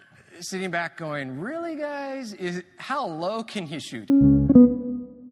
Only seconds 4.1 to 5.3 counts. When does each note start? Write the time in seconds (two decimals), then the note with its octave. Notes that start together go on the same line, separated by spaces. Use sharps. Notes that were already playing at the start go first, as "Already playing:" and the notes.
Already playing: C#4
4.21 C#2 C#3
4.49 C#4
4.55 B3